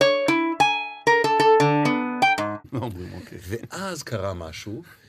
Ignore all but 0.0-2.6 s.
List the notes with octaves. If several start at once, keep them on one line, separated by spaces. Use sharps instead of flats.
C#5
E4
G#5
A#4
A4
A4
D3
B3
G5
G#2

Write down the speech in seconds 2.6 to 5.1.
לא אומרים, אוקיי. ואז קרה משהו,